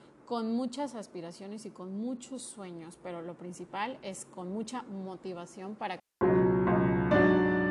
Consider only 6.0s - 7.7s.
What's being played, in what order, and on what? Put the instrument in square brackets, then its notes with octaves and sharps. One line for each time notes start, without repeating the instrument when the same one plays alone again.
[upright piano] C#2 B2 F#3
C#2 B2 F#3
G#2 F#3 D4 D5